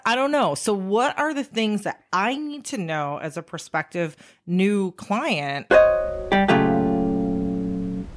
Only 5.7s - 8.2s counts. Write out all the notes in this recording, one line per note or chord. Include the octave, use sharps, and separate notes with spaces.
F#4 C5 C#5 D#5
G3 G4
A#2 C#3 F#3 A3 F4 G4